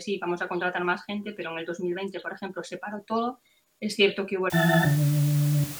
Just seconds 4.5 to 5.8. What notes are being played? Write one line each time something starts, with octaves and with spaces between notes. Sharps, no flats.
E3 F3 E5 F#5 A5 A6
D3